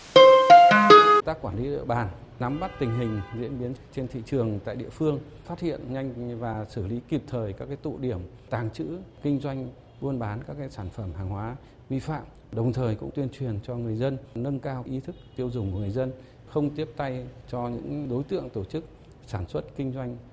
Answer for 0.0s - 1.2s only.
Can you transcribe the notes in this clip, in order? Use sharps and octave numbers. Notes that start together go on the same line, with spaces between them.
C5
F5
G#3
G#4